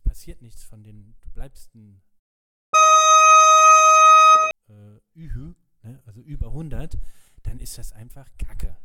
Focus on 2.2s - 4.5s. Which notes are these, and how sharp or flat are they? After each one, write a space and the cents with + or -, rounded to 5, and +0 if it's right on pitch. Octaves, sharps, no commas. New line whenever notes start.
D#5 +25 D#6 +20